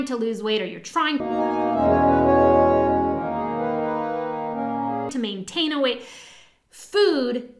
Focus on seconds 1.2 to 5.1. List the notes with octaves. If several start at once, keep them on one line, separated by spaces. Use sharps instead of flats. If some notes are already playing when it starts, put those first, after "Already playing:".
Already playing: B2 A#3 D#4
A#5
G#5
E2 B2 G#3 C#4 E5
C#5
B4
C#5
D#3 A#3 D#4 A#4
G#4
B4
B4
A#2 A#3 C#4 A#4
A#4
G#4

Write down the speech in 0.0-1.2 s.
to lose weight, or you're trying